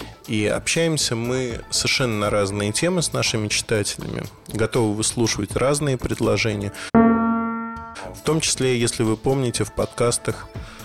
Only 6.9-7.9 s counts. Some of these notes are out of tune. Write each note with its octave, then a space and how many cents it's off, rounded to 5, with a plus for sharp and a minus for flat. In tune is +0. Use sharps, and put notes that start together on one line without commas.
A#3 -35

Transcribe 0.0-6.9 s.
И общаемся мы совершенно на разные темы с нашими читателями. Готовы выслушивать разные предложения.